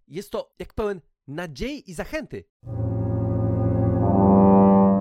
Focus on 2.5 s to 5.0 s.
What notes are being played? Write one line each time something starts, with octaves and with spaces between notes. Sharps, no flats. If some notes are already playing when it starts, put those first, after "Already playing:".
A1 F2
G2